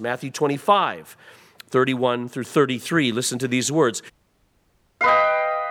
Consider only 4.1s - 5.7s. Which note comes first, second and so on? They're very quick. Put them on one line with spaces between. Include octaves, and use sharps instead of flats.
F5 B4 D#5 G5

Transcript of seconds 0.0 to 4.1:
Matthew 25. 31 through 33. Listen to these words.